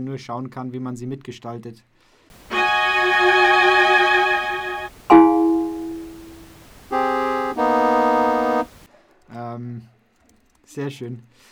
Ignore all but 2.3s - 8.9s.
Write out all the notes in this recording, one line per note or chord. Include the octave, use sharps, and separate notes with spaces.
F#4 D#5 G#5
E4 G#4 F5 G#5 C6
C4 G4 G#4
A#3 B3 D#4